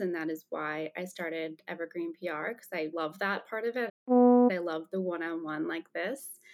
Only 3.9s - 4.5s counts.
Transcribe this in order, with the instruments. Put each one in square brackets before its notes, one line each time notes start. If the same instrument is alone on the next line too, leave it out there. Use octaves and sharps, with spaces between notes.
[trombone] B3